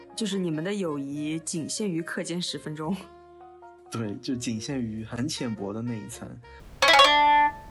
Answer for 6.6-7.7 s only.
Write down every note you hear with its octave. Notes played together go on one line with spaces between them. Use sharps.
C#4
E4
C#4
C#5
D4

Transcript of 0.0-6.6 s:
就是你们的友谊仅限于课间十分钟，对，就仅限于很浅薄的那一层。